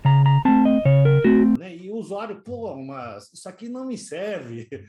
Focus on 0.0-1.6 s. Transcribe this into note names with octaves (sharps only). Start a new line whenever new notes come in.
C#3 A#5
A#5
A3 C4 A5
D#5
C#3 C#5
A#4
A3 C4 F#4